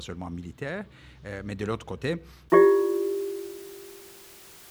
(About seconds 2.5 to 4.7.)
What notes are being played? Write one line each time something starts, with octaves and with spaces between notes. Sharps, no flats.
E4 F4 G4 D5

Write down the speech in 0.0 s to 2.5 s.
seulement militaire. Euh, mais de l'autre côté,